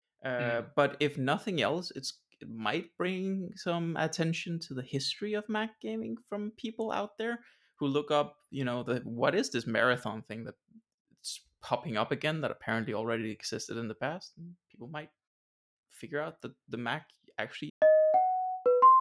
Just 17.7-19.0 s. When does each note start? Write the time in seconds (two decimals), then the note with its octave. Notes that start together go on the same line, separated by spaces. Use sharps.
17.82 D#5
18.14 F#5
18.66 B4
18.82 C6